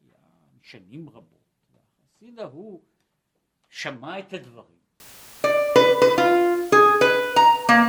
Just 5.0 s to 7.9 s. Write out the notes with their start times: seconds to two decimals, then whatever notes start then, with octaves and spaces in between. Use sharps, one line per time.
5.44 D5
5.76 B4
6.02 B4
6.18 F4
6.72 G#4
7.01 B4
7.36 A#5
7.69 A#3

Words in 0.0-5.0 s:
שנים רבות, והחסיד ההוא שמע את הדברים